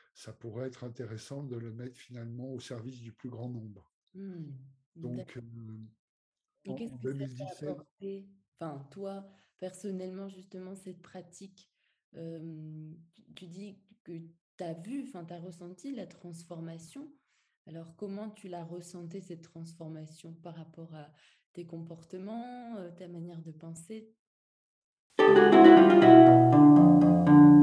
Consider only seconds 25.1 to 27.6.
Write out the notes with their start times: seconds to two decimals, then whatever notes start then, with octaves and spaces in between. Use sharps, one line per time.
25.19 G4 A4
25.28 C#2
25.36 F#4 G#4
25.52 C4 E4 F#4
25.64 E4 F#4
25.77 G3 F4
25.90 F4
26.01 B2 E4 F#4
26.26 B2
26.52 D3
26.76 F2
27.01 F2
27.27 D3